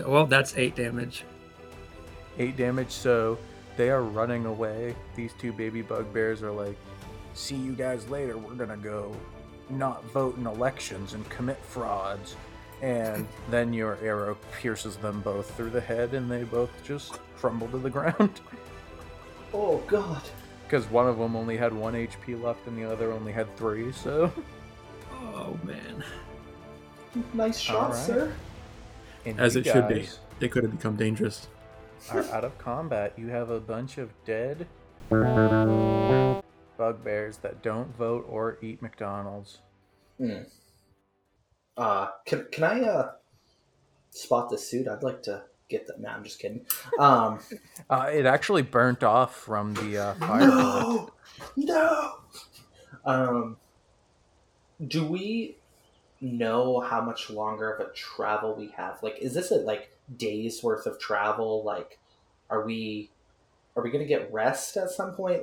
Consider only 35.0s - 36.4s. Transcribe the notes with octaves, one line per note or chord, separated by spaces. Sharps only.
A2
B2 A3
A2
A2
G3
C3